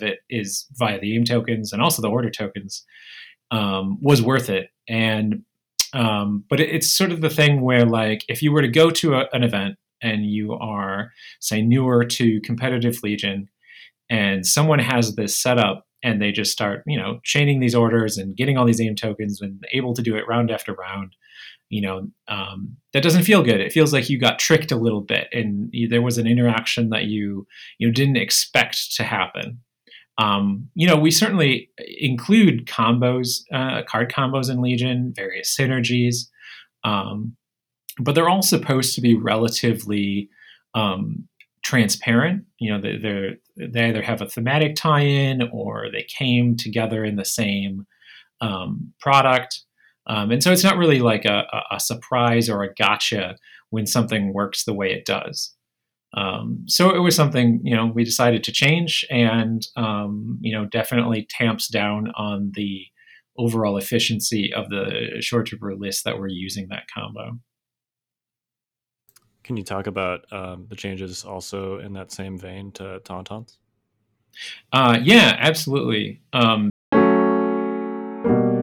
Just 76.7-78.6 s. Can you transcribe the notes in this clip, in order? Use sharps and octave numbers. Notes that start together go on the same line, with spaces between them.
F#3 A3 C#4
B2 G3 A#3